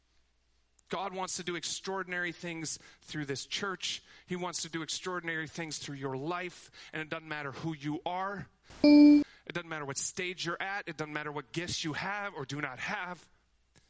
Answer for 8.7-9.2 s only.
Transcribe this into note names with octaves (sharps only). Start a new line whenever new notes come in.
D4